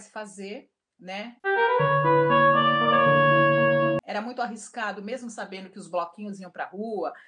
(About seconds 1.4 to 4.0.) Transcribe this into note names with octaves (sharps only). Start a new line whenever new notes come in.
G4
A#4
B4
D3 C#5
E4 B4
A#3 C#5
A#3 D5
A#3
D5
C#5
D3
E4
A#3
E4